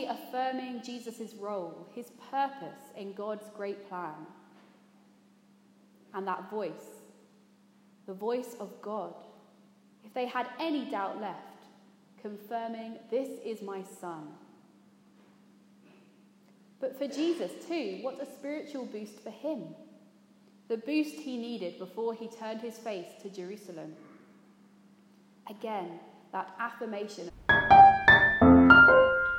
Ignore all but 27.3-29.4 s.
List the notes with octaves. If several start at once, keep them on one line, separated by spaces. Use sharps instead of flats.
G#6
G5
A6
F2
F6
C5